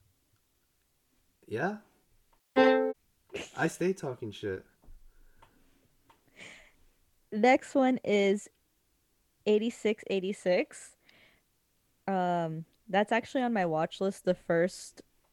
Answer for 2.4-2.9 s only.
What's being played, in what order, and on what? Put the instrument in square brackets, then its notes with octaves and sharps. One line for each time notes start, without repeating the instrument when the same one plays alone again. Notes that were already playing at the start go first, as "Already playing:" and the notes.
[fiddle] C4 [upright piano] A4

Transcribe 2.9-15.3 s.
I stay talking shit. Next one is 8686. Um, that's actually on my watch list. The first,